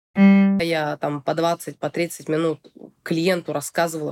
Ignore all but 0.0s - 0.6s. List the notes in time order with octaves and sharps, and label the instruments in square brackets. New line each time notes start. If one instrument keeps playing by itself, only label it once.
[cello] G3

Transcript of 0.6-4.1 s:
я там по 20, по 30 минут клиенту рассказывала,